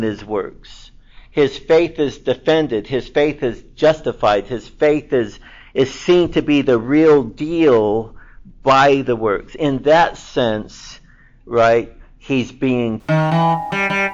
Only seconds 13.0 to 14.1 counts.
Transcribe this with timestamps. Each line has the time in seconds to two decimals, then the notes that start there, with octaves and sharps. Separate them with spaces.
13.09 D#3
13.32 E3
13.72 G3
13.90 G3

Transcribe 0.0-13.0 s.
his works. His faith is defended. His faith is justified. His faith is, is seen to be the real deal by the works. In that sense, right, he's being